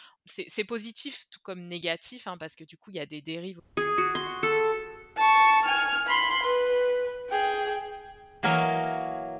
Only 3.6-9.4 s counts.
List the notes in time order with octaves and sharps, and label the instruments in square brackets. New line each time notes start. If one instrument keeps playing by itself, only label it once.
[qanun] G#4
F#4
C6
A4
[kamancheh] A5 C#6
G#5 F6
B5 C6
B4
G#4 G5
[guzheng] E3 F#3 A#3 A#4 C#5 D#5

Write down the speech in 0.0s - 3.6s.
C'est positif tout comme négatif, hein, parce que du coup il y a des dérives